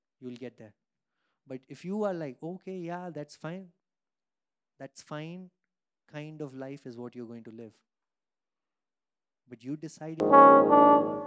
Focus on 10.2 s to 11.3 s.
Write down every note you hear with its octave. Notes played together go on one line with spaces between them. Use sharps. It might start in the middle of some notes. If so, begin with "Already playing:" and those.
Already playing: A#1 G#2 D#3
C#4
D4